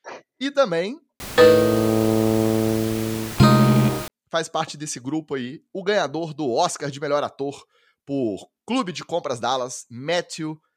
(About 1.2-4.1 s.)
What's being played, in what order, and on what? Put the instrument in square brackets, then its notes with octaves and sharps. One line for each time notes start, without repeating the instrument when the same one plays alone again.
[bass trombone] A2 [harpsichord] D#3 D#4 [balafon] B4
[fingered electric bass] C3 G#3 A3 [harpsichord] D#4 F4